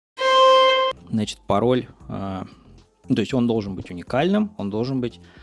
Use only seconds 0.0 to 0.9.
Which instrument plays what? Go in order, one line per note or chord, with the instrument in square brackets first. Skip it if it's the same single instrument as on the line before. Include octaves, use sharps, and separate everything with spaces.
[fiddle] C5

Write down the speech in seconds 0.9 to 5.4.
значит, пароль, э, то есть он должен быть уникальным, он должен быть